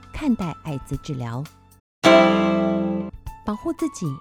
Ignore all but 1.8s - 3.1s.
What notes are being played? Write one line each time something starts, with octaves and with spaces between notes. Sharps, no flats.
F2 G3 E4 C5